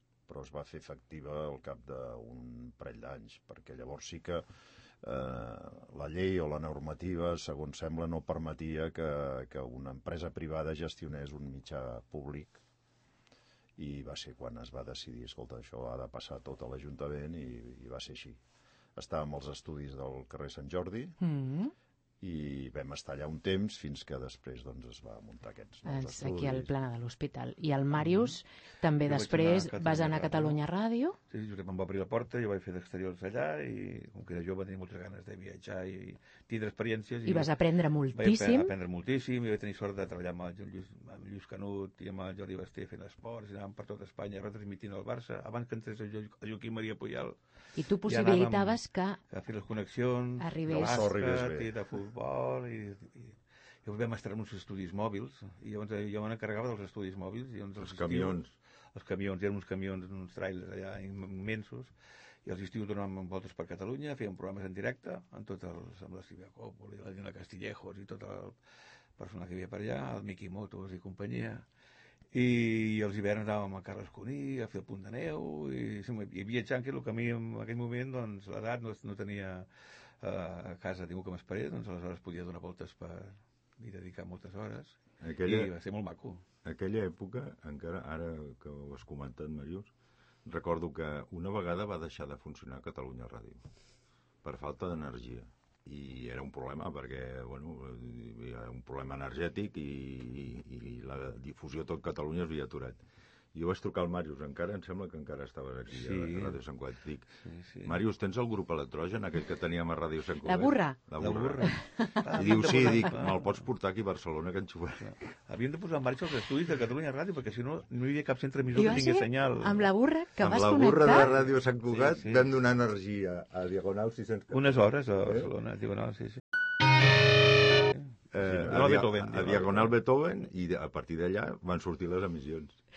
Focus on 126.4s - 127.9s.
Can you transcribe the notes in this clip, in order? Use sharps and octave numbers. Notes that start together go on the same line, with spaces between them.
F#6
C3 D#4
G#1 D5 D#5 C#6
D#4 F#4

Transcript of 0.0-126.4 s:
però es va fer efectiva al cap d'un parell d'anys, perquè llavors sí que eh, la llei o la normativa, segons sembla, no permetia que, que una empresa privada gestionés un mitjà públic i va ser quan es va decidir, escolta, això ha de passar tot a l'Ajuntament i, i va ser així. Estàvem als estudis del carrer Sant Jordi, Mm. I vam estar allà un temps fins que després doncs, es va muntar aquests nous Doncs aquí al estudis. plana de l'hospital. I el Màrius també Jo després anar vas anar a Catalunya Ràdio. Sí, Josep em va obrir la porta, jo vaig fer d'exteriors allà i com que era jove tenia moltes ganes de viatjar i tindre experiències. I vas aprendre moltíssim. Vaig aprendre moltíssim i vaig tenir sort de treballar amb el Lluís, amb Lluís Canut i amb el Jordi Basté fent esports i anàvem per tot Espanya retransmitint el Barça. Abans que entrés el, Jo- el Joaquim Maria Puyal I tu ja possibilitaves que anàvem a fer les connexions Arribés. de bàsquet i de futbol i, i, i llavors vam estar en uns estudis mòbils i llavors eh, jo me n'encarregava dels estudis mòbils i Els estius- camions. els camions, eren uns camions, uns trailers allà immensos, i els estius donàvem voltes per Catalunya, fèiem programes en directe, amb tots els, amb la Silvia Còpol i la Dina Castillejos i tot el personal que hi havia per allà, el Miki Motos i companyia, i els hiverns anàvem a Carles Cuní a fer el punt de neu i, i viatjant, que el que a mi en aquell moment doncs, l'edat no, no tenia eh, a casa ningú que m'esperés doncs aleshores podia donar voltes per i dedicar moltes hores. Aquella- i va ser molt maco. Aquella època, encara ara que ho has comentat, Marius, recordo que una vegada va deixar de funcionar Catalunya Ràdio per falta d'energia i era un problema perquè bueno, hi ha un problema energètic i, i, i la difusió tot Catalunya es havia aturat jo vaig trucar al Màrius, encara em sembla que encara estaves aquí Sí. a Ràdio Sant Cugat dic, sí, sí. Màrius, tens el grup electrogen aquell que teníem a Ràdio Sant Cugat? La burra. La La burra. burra. I diu, sí, dic, me'l pots portar aquí a Barcelona que enxufaré Havíem de posar en marxa els estudis de Catalunya Ràdio, perquè si no, no hi havia cap centre emissor que tingués senyal. amb la burra que amb vas la connectar. burra de Ràdio Sant Cugat Sí, sí. vam donar energia a Diagonal 600 Unes hores a Barcelona, Diagonal, sí, sí.